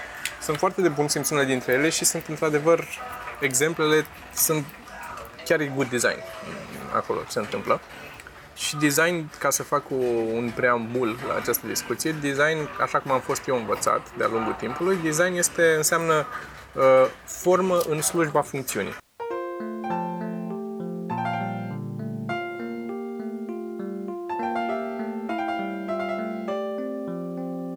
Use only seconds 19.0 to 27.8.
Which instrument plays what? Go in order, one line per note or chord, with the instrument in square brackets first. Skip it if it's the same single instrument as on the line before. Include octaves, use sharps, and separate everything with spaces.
[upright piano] A#4
[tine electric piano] F4 [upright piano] C5
[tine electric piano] A3
[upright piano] G5
[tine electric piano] F3 [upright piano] A5
[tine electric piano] A3
G4
F3
[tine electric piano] A#2 [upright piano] A5
[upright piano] G5
F5
G5
[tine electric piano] G3
D3
A3
[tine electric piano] F4 [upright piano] F5
[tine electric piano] A#3
G4
A3
F4
G3
F4
[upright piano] A5
[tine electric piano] A#3 [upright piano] G5
[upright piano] F5
[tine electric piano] G4 [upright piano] E5
[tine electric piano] A3
[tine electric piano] E4 [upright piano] F5
[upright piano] G5
F5
[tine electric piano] G3
[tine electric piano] F4 [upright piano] E5
[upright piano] F5
E5
[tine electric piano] A3
[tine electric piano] G4 [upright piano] D5
[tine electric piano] C4
F3
C4